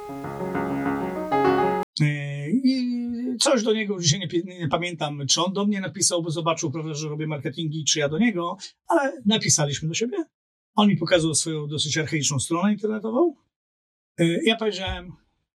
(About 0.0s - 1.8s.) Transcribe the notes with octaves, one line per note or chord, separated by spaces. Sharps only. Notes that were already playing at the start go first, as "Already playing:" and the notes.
Already playing: G#4
C#3
C#2
F#3
C#2
C#3
C#2
F#3
D#4
C#3 G#4
C#2 F#4
F#3 G#4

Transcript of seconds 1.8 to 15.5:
Yy, I coś do niego dzisiaj nie, nie pamiętam, czy on do mnie napisał, bo zobaczył, prawda, że robię marketingi, czy ja do niego, ale napisaliśmy do siebie. On mi pokazał swoją dosyć archaiczną stronę internetową. Y, Ja powiedziałem,